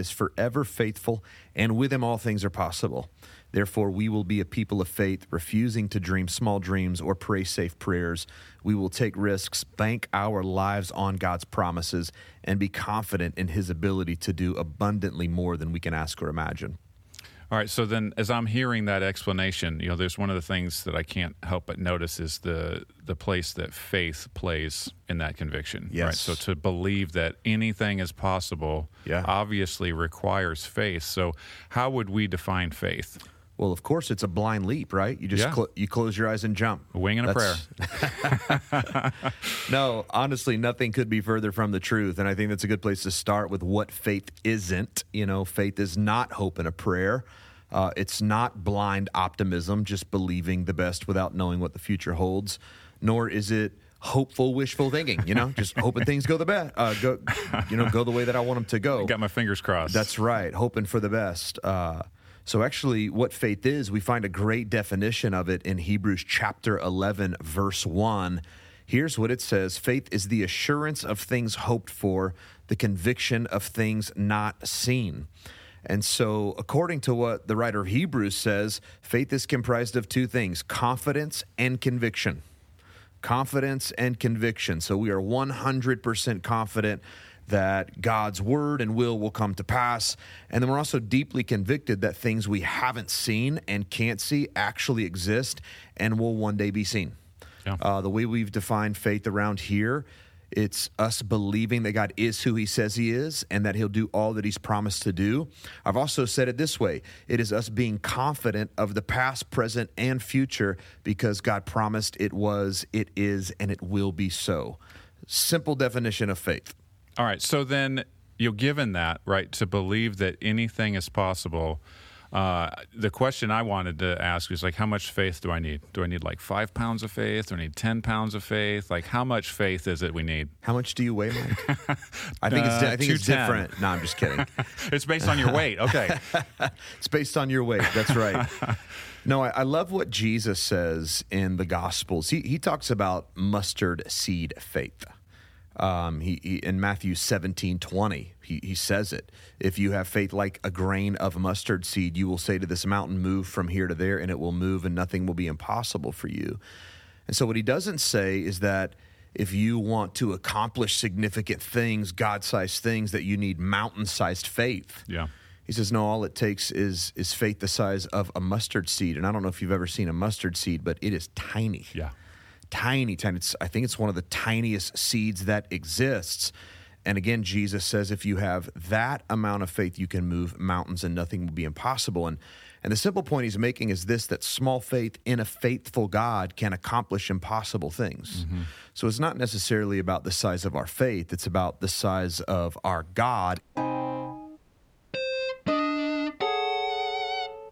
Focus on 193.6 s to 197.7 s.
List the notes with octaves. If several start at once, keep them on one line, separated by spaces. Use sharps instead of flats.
C3 C4 D#4 G5 G#5 B5
C5
D4 D#5
G#4 A4 C#5 F#5